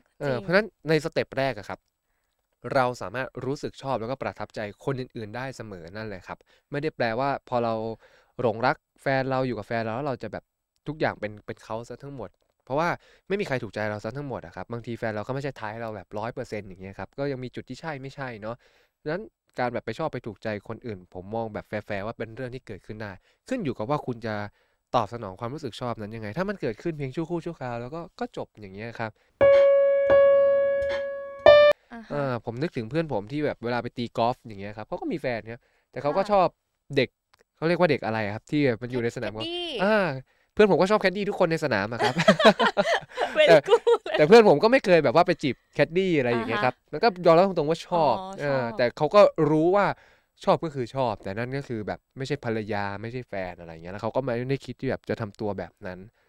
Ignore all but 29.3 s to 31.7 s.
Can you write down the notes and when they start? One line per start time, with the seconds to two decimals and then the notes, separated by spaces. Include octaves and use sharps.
29.41 C#5
30.10 C#5
31.46 D5